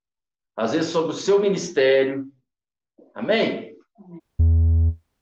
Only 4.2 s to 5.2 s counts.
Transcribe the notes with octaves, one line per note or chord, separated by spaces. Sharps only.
E2